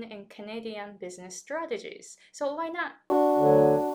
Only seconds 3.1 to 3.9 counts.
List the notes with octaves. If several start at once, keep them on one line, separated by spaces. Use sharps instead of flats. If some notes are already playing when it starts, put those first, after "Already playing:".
Already playing: D4 F#4
D2 D3 F#3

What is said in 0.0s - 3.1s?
and Canadian business strategies. So why not,